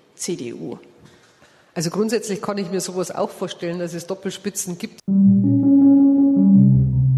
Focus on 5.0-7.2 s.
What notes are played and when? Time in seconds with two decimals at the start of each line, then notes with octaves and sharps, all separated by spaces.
5.08 G3
5.26 A#2
5.44 C#4
5.63 C#4
5.81 C#4
6.00 C#4
6.18 C#4
6.36 G3
6.55 C3
6.74 C#2
6.92 C3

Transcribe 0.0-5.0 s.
CDU. Also grundsätzlich kann ich mir sowas auch vorstellen, dass es Doppelspitzen gibt.